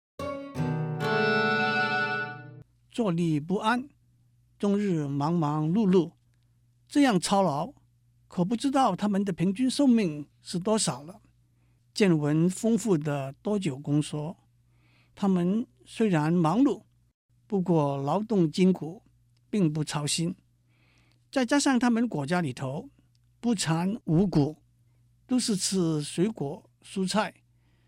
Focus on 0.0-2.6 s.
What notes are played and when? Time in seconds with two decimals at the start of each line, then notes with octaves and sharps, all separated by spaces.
0.19 C#4 C#5
0.55 B2 D3 D#3
1.00 G#3 A3 D4 A4 F#5 E6